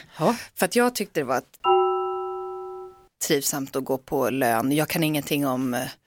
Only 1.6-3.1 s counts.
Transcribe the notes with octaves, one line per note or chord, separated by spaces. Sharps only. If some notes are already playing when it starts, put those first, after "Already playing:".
F#4 G5 B5 E6 F7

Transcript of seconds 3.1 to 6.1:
trivsamt att gå på lön. Jag kan ingenting om eh,